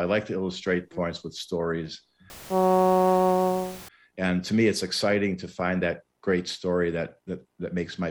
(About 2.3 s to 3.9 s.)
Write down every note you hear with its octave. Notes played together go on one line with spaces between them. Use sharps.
F#3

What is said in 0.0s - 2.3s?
I like to illustrate points with stories,